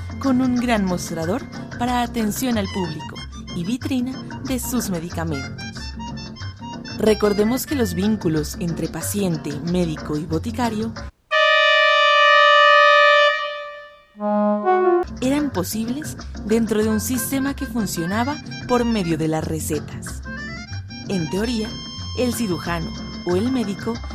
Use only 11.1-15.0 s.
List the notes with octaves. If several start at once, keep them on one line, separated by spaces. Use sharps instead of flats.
D5 D#5
G#3
F#4
F4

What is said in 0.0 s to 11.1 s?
con un gran mostrador para atención al público y vitrina de sus medicamentos. Recordemos que los vínculos entre paciente, médico y boticario